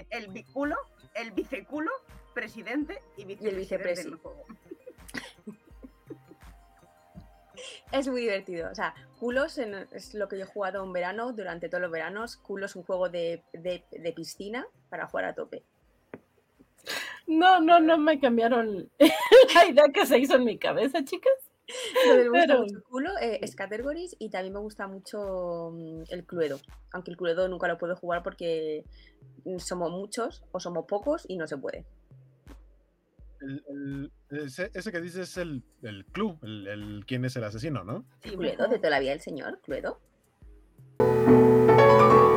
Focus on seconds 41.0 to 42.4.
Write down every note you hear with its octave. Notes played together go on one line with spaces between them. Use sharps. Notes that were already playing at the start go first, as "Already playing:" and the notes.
Already playing: E2 B2 A3 B4
E2 B2 A3
E2 B2 A3 A4
C#5
B5
D6
E2 B2 A3 C#6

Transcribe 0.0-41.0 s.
El biculo, el viceculo, presidente y vicepresidente vicepresi. del juego. Es muy divertido. O sea, culos en- es lo que yo he jugado en verano, durante todos los veranos. Culo es un juego de, de- de piscina para jugar a tope. No, no, no me cambiaron la idea que se hizo en mi cabeza, chicas. Me gusta Pero- mucho culo, eh, es categories y también me gusta mucho mm, el Cluedo. Aunque el Cluedo nunca lo puedo jugar porque somos muchos o somos pocos y no se puede. El- el- ese, ese que dices es el, el club, el, el quién es el asesino, ¿no? Sí, Cluedo, de toda la vida el señor, Cluedo.